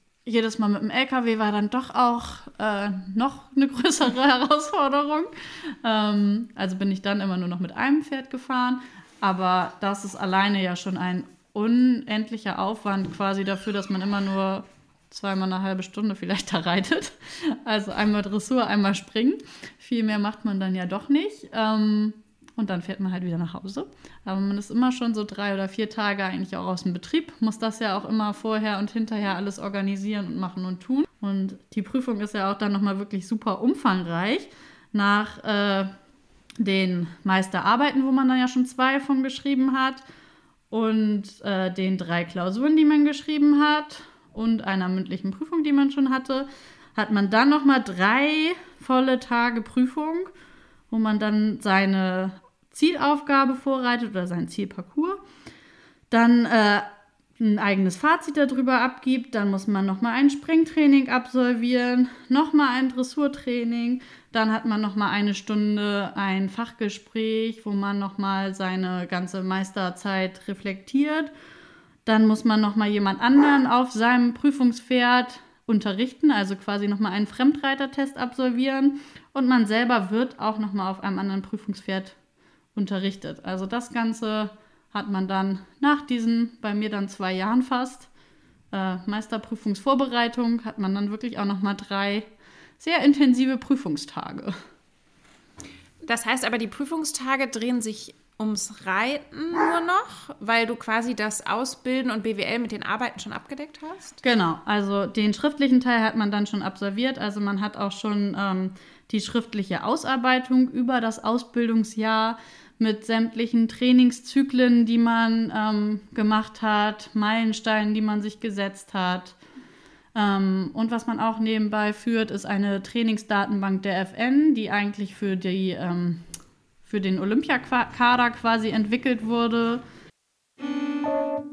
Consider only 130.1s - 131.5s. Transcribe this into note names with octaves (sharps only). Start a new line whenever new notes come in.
B3 C#4 D4
C#5 D#5 A5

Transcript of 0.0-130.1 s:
jedes Mal mit dem LKW war dann doch auch äh, noch eine größere Herausforderung. Ähm, also bin ich dann immer nur noch mit einem Pferd gefahren. Aber das ist alleine ja schon ein unendlicher Aufwand quasi dafür, dass man immer nur zweimal eine halbe Stunde vielleicht da reitet. Also einmal Dressur, einmal Springen. Viel mehr macht man dann ja doch nicht. Ähm, und dann fährt man halt wieder nach Hause. Aber man ist immer schon so drei oder vier Tage eigentlich auch aus dem Betrieb, muss das ja auch immer vorher und hinterher alles organisieren und machen und tun. Und die Prüfung ist ja auch dann nochmal wirklich super umfangreich. Nach äh, den Meisterarbeiten, wo man dann ja schon zwei von geschrieben hat, und äh, den drei Klausuren, die man geschrieben hat, und einer mündlichen Prüfung, die man schon hatte, hat man dann nochmal drei volle Tage Prüfung, wo man dann seine Zielaufgabe vorreitet oder seinen Zielparcours, dann äh, ein eigenes Fazit darüber abgibt, dann muss man nochmal ein Springtraining absolvieren, nochmal ein Dressurtraining, dann hat man nochmal eine Stunde ein Fachgespräch, wo man nochmal seine ganze Meisterzeit reflektiert. Dann muss man nochmal jemand anderen auf seinem Prüfungspferd unterrichten, also quasi nochmal einen Fremdreitertest absolvieren. Und man selber wird auch nochmal auf einem anderen Prüfungspferd unterrichtet. Also das Ganze hat man dann nach diesen, bei mir dann zwei Jahren fast, äh, Meisterprüfungsvorbereitung, hat man dann wirklich auch nochmal drei sehr intensive Prüfungstage. Das heißt aber, die Prüfungstage drehen sich ums Reiten nur noch, weil du quasi das Ausbilden und BWL mit den Arbeiten schon abgedeckt hast? Genau, also den schriftlichen Teil hat man dann schon absolviert. Also man hat auch schon ähm, die schriftliche Ausarbeitung über das Ausbildungsjahr mit sämtlichen Trainingszyklen, die man ähm, gemacht hat, Meilensteinen, die man sich gesetzt hat. Ähm, und was man auch nebenbei führt, ist eine Trainingsdatenbank der FN, die eigentlich für, die, ähm, für den Olympiakader quasi entwickelt wurde.